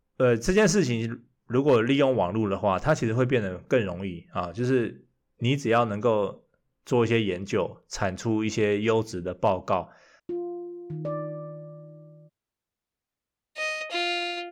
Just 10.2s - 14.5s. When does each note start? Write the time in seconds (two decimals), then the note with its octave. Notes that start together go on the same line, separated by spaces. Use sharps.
10.29 F4
10.90 D#3
11.05 D5
13.57 D#5
13.91 F4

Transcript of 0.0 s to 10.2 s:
呃，这件事情如果利用网络的话，它其实会变得更容易啊，就是你只要能够。做一些研究，产出一些优质的报告